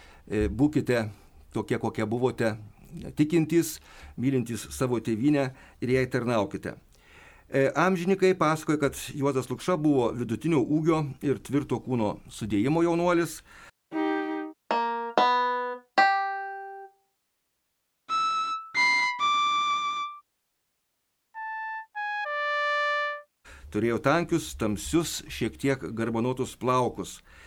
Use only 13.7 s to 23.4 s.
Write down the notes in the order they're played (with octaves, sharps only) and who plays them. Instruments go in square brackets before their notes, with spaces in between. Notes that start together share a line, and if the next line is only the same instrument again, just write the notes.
[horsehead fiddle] D#4 G4
[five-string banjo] A#3
B3
G4
[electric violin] E6
B5 C7
D6
[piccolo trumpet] A5
G#5
D5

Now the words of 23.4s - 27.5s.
turėjo tankius, tamsius, šiek tiek garbanotus plaukus.